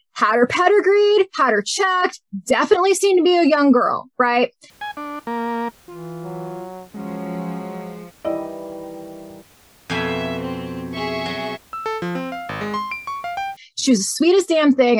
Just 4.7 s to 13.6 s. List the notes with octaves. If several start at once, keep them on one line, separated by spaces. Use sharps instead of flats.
G#5
D4
A#3
E3 F4
F#3
F3 F#3 G#3 C#4
D#3 E3 G3 E4 D5 D#5
F2 B2 E5 G#5
C4
G#4 E5 C#6
F#3
E6
A4
F3
C4
F5
G#1
G#3
C6
D7
C#6
F5
G5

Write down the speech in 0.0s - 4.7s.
had her pedigreed, had her checked, definitely seemed to be a young girl, right?